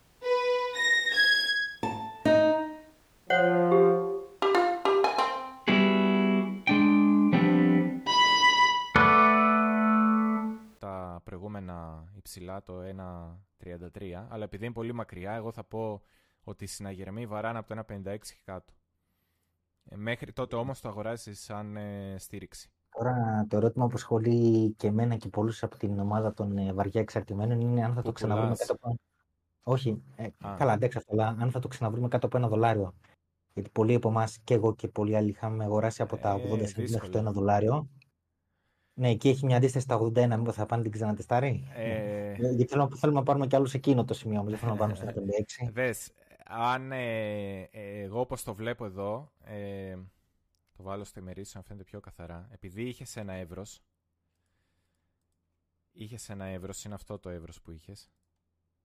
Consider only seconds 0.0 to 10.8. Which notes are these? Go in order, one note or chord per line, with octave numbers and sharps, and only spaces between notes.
B4
A#6
G#6
A5
D#4
F3 C5 C#5 F#5
G4
G4
F4
G4
G#5
C4
G3 B3 E4 F#4 G#4
G#3 D4 G5
F3 G3 B3 C4 D4
B5
A3 A4 B4 D5 F#5